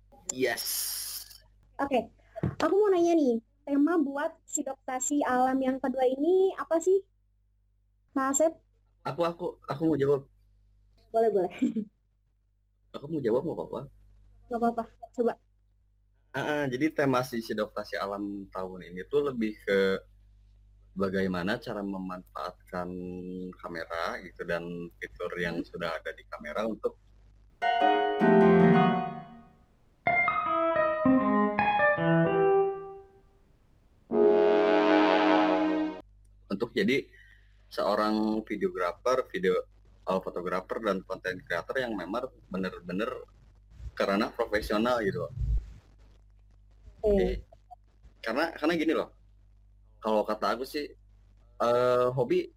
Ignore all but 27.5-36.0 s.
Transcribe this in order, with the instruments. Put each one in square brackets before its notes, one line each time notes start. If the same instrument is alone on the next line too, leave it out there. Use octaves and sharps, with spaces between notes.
[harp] A#4 F5 F#5
D#4 G#4 C#5 F#5
F3 A3 B3 D#4 E4 G4
F2 F3
D#3 F#3 A#3
F5 F#5 C#6 D#6
[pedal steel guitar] F5
D#6
E4
D#5
C4
G#3
G#5
D5
E3
G4
[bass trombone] F#2 [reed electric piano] A#3 F4 G#4 [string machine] D#4